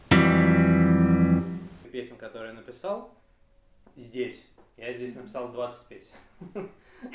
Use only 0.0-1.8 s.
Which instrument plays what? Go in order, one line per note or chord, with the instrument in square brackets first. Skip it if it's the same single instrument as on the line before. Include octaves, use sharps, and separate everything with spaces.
[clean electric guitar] F2 E3 F#3 G3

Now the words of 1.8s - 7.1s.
песен, которые я написал, здесь, я здесь написал 20 песен.